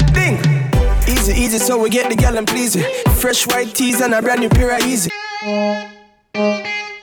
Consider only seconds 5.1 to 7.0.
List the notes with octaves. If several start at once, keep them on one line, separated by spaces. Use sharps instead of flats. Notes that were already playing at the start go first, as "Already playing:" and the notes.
Already playing: G#4
G#3
G#3 G4
G#4